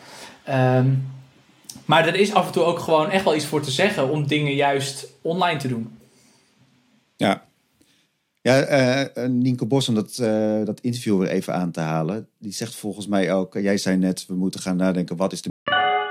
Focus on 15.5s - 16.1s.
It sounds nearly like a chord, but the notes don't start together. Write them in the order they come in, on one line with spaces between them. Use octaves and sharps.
D5 F#5 G#4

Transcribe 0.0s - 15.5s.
Ehm, maar er is af en toe ook gewoon echt wel iets voor te zeggen om dingen juist online te doen. Ja, ja uh, Nienke Bos, om dat, uh, dat interview weer even aan te halen. Die zegt volgens mij ook, jij zei net, we moeten gaan nadenken, wat is de